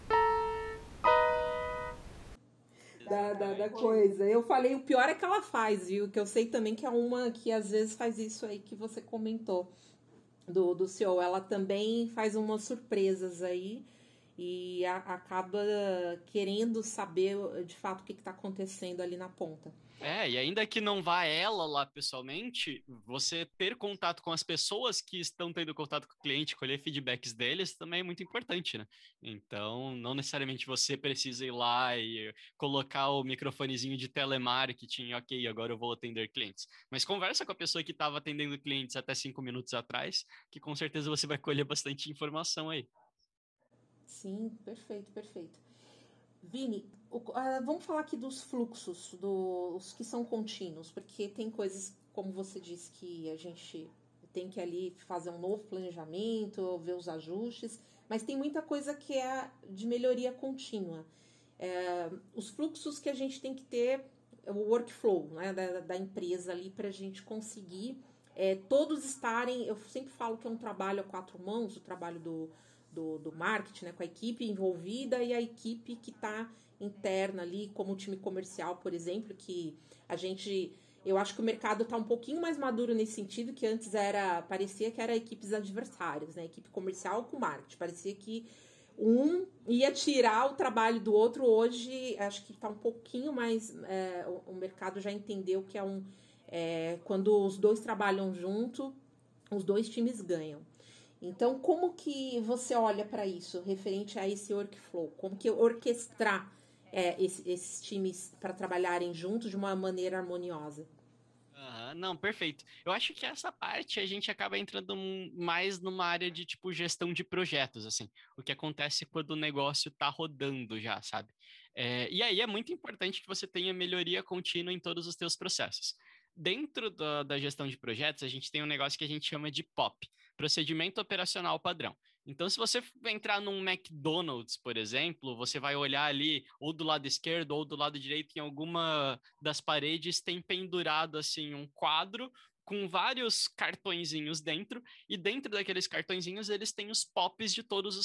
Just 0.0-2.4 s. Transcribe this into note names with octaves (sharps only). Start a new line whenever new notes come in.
A4 A#5
B4 D#5 A#5 B5 D#6